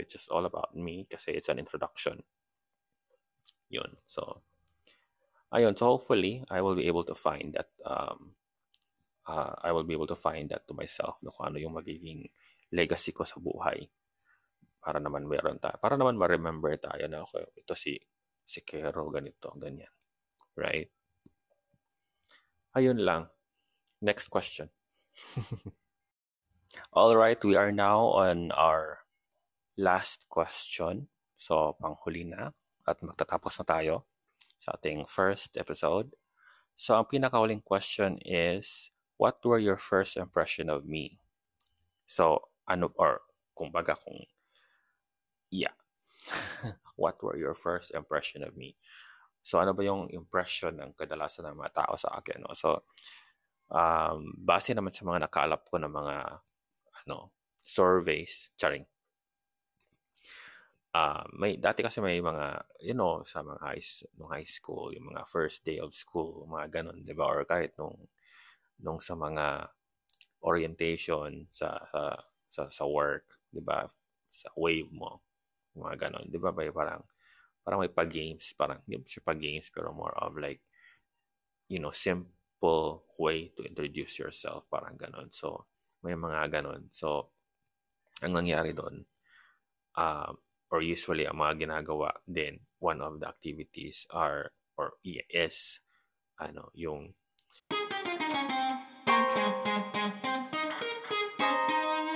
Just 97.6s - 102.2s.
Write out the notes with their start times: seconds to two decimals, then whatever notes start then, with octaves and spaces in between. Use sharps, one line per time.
97.72 G#4
97.91 G4
98.06 F4
98.20 D#4
98.34 C#4
98.50 C4
99.07 A#3 C5 G5 A#5 C#6
99.36 G#3
99.66 G#3
99.95 G#3
100.24 C4
100.53 D#4
100.82 A#4
101.11 G#4
101.40 C#4 C5 D#5 A#5
101.69 D#4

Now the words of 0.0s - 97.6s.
It's just all about me kasi it's an introduction. Yun. So, ayun. So, hopefully, I will be able to find that um, uh, I will be able to find that to myself no, kung ano yung magiging legacy ko sa buhay. Para naman meron tayo. Para naman ma-remember tayo na ako, ito si, si Kero, ganito, ganyan. Right? Ayun lang. Next question. All right, we are now on our last question. So, panghuli na at magtatapos na tayo sa ating first episode. So, ang pinakahuling question is, what were your first impression of me? So, ano, or kumbaga kung, yeah, what were your first impression of me? So, ano ba yung impression ng kadalasan ng mga tao sa akin? No? So, um, base naman sa mga nakalap ko ng mga ano, surveys, charing. Uh, may dati kasi may mga you know sa mga high, nung high school yung mga first day of school mga ganun 'di ba or kahit nung nung sa mga orientation sa, sa sa sa work, 'di ba? Sa wave mo. Mga ganon, 'di ba? May parang parang may pag-games, parang hindi siya pag-games pero more of like you know, simple way to introduce yourself, parang ganon. So, may mga ganon. So, ang nangyari doon, uh, or usually ang mga ginagawa din, one of the activities are, or is, ano, yung,